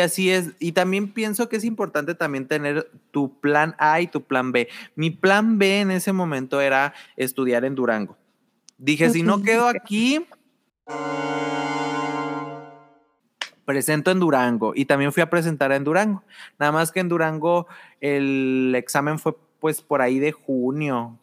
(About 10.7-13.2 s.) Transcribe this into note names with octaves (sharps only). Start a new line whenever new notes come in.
D3 C#4 A#4 F5 F#5 C6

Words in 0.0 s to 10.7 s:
así es. Y también pienso que es importante también tener tu plan A y tu plan B. Mi plan B en ese momento era estudiar en Durango. Dije, si no quedo aquí,